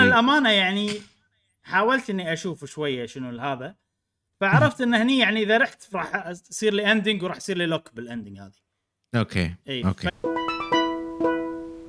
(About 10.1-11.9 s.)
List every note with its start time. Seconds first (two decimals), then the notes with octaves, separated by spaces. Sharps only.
10.24 E4 B4
10.36 B5
10.48 E6
10.60 D6
10.72 E4 B4 B5
11.21 E4 B4